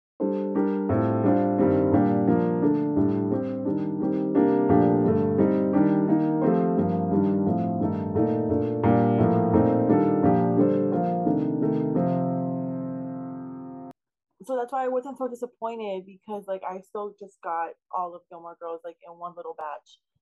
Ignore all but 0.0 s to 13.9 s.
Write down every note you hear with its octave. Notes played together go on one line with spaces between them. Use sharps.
G3 D4 A4 C5
G3 D4 G4 A#4
A2 G3 C4 F4 A4
G3 D4 F4 C5
G2 D#3 G3 C4
A#2 G3 D4 G4
F3 A#3 D4 F4
D3 A3 D4
A2 G3 D4
G3 C4 G4
D#3 G3 D4
D#3 G3 C4 G4
C3 G3 A#3 D4 G4
A#2 F3 A3 D4 G4
G2 D3 A3
G3 C4 D#4
D#3 G3 D4 G4
D#3 A#3 D#4
F3 A3 C4 G4 C5
G2 F3 A#3
G2 D#3 G3 D4
A2 F3 A3 C4 F4
G2 D#3 A3 D#4 A4
A#2 A3 D#4
A#2 A3 D4 F4
A#2 G3 D4 G4
A2 F3 A#3
A#2 A3 C4 D#4
D#3 G3 D4 F4 A4
A#2 F3 A#3 D4 G4
D3 G3 D4 A4 C5
F3 A#3 F4 C5
C3 D#3 A3 D4
C3 D#3 A3
C3 F3 C4